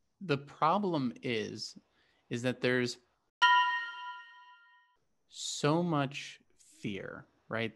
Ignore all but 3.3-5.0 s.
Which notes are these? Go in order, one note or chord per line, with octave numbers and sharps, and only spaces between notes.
B5 F6 A#6 F7 G7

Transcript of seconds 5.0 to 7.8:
so much fear right?